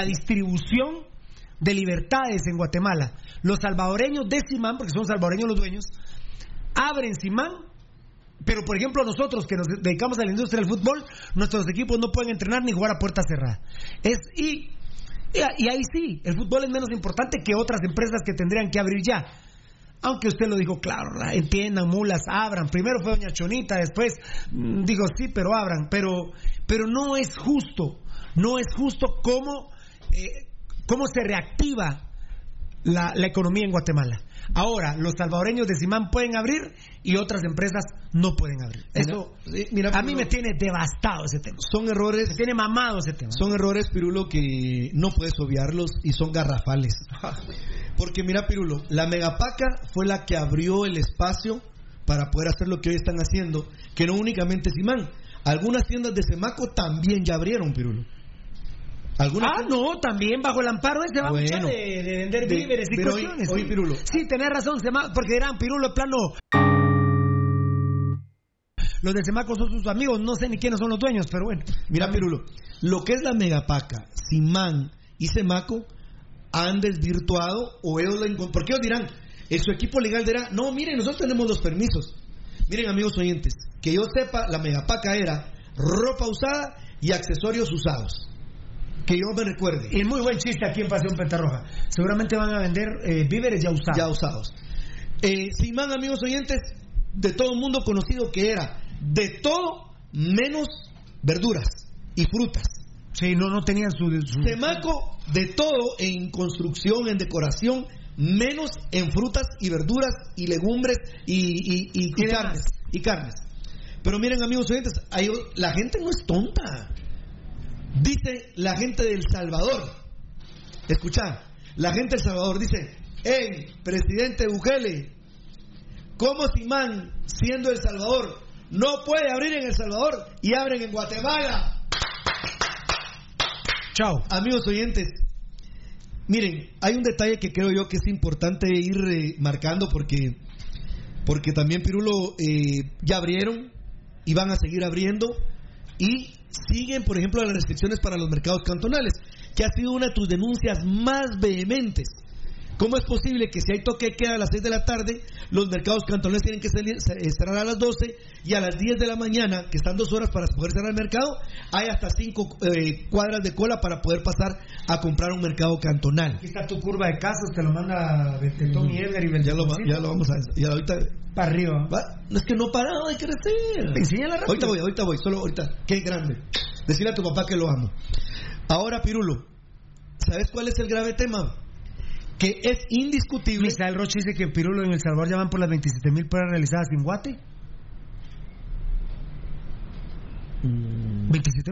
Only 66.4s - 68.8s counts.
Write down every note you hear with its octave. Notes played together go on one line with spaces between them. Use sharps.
G2 C#3 D6 A#6